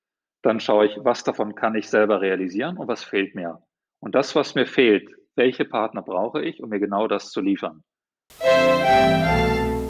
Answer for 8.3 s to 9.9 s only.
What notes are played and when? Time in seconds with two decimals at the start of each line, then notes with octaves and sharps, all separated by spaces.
8.45 F2 D3 F3 C4 C5 E5
8.85 A1 G2 E3 G3 C4 E5 G5
9.25 C2 B2 A3 F5 A5